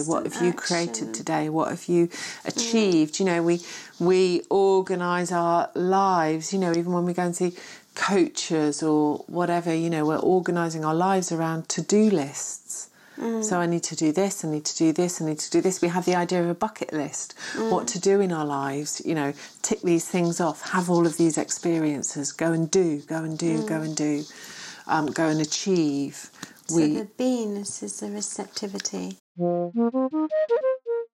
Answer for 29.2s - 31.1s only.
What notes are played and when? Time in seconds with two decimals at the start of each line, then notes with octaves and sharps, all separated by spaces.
29.37 F3
29.75 A#3
29.93 C4
30.12 D#4
30.31 D#5
30.50 A#4
30.57 D#5
30.62 C5
30.87 A#4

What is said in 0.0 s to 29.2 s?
What have you created today? What have you achieved? You know, we we organise our lives, you know, even when we go and see coaches or whatever, you know, we're organising our lives around to do lists. Mm. So I need to do this, I need to do this, I need to do this. We have the idea of a bucket list, mm. what to do in our lives, you know, tick these things off, have all of these experiences, go and do, go and do, mm. go and do, um, go and achieve. So we, the beingness is the receptivity.